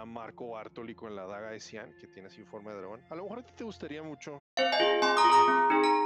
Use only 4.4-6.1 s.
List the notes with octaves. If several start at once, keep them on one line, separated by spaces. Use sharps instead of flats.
C4 C5 F5
D#5 G#5
F4 G#4
C4 G#5 C6
A#5 D#6
F4
G#4 A#5 D#6
C4
D#4 G#4
A#5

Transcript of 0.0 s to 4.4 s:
Marco Bartoli con la daga de Cian, que tiene así forma de dragón. A lo mejor a ti te gustaría mucho.